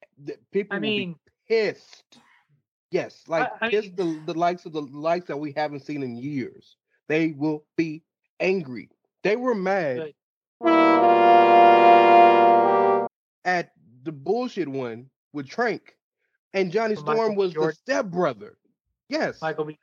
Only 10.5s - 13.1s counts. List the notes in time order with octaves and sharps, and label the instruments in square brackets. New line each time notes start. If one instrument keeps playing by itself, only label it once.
[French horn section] B2 G3 A#3 E4
F4
G4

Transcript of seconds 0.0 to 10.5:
People I would mean, be pissed. Yes, like I- I pissed the, the likes of the likes that we haven't seen in years. They will be angry. They were mad